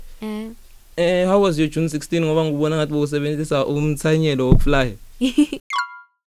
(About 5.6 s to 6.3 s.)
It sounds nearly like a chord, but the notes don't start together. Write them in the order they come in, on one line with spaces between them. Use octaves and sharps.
C7 C#6 B5 F6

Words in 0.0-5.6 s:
Uh, eh how was your June 16 ngoba ngibona ngathi bowusebenzisa umthanyelo wokufly